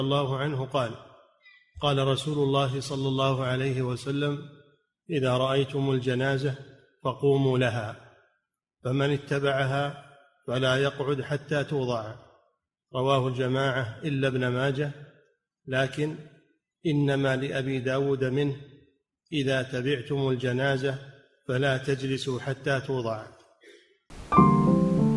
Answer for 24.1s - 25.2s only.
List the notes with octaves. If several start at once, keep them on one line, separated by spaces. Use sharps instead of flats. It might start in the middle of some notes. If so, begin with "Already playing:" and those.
D6
E2 D3 G3 A#3 C6
F2 E3 G3 C4
D3 A3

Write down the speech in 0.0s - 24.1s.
الله عنه قال قال رسول الله صلى الله عليه وسلم إذا رأيتم الجنازة فقوموا لها. فمن اتبعها فلا يقعد حتى توضع. رواه الجماعة إلا ابن ماجه لكن إنما لأبي داود منه إذا تبعتم الجنازة فلا تجلسوا حتى توضع.